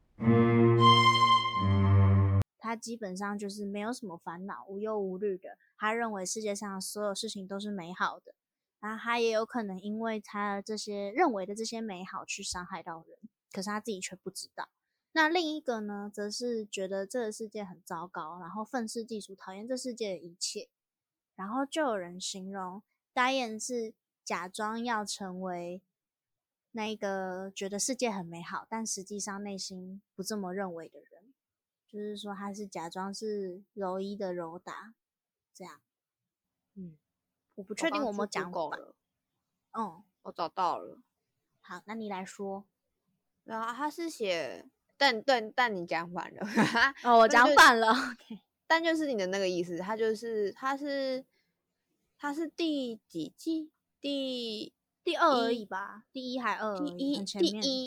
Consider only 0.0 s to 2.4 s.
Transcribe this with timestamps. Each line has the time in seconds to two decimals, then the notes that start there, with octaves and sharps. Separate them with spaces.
0.23 A#2
0.81 C6
1.58 G2